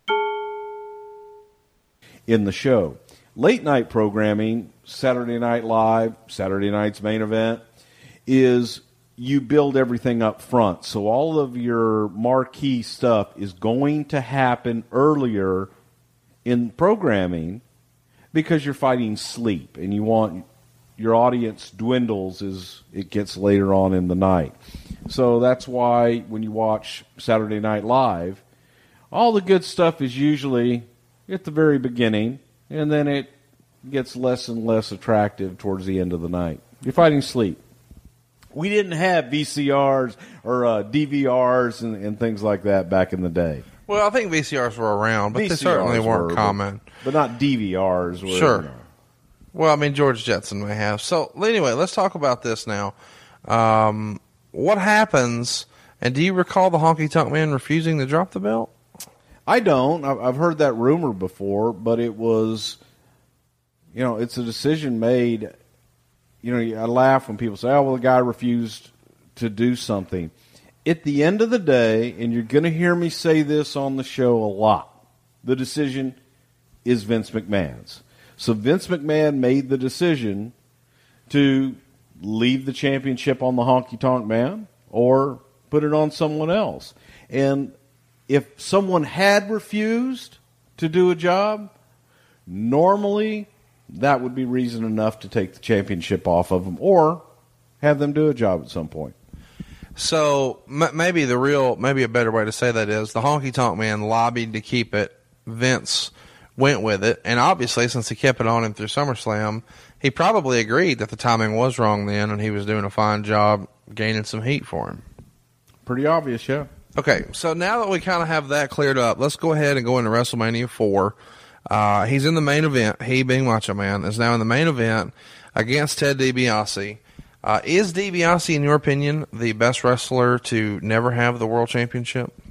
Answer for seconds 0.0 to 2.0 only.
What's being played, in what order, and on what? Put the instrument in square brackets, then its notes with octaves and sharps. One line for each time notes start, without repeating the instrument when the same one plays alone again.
[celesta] G#4 A5 F6 C#7 G7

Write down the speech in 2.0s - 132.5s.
in the show. Late night programming, Saturday Night Live, Saturday night's main event, is you build everything up front. So all of your marquee stuff is going to happen earlier in programming because you're fighting sleep and you want your audience dwindles as it gets later on in the night. So that's why when you watch Saturday Night Live, all the good stuff is usually at the very beginning and then it gets less and less attractive towards the end of the night. You're fighting sleep. We didn't have VCRs or uh, DVRs and, and things like that back in the day. Well, I think VCRs were around, but they VCRs certainly weren't were, but- common. but not DVRs. Were, Sure. you know. Well, I mean, George Jetson may have. So, anyway, let's talk about this now. Um, what happens, and do you recall the Honky Tonk Man refusing to drop the belt? I don't. I've I've heard that rumor before, but it was, you know, it's a decision made. You know, I laugh when people say, "Oh, well, the guy refused to do something." At the end of the day, and you're going to hear me say this on the show a lot, the decision is Vince McMahon's. So Vince McMahon made the decision to leave the championship on the Honky Tonk Man or put it on someone else. And if someone had refused to do a job, normally that would be reason enough to take the championship off of them or have them do a job at some point. So m- maybe the real, maybe a better way to say that is the Honky Tonk Man lobbied to keep it. Vince went with it, and obviously, since he kept it on him through SummerSlam, he probably agreed that the timing was wrong then, and he was doing a fine job gaining some heat for him. Pretty obvious, yeah. Okay, so now that we kind of have that cleared up, let's go ahead and go into WrestleMania 4. Uh, he's in the main event. He, being Macho Man, is now in the main event against Ted DiBiase. Uh, is DiBiase, in your opinion, the best wrestler to never have the World Championship?